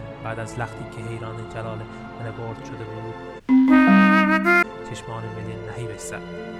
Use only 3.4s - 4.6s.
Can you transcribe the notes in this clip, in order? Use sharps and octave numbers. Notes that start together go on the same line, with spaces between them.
C4
C4 D#4
G3
F4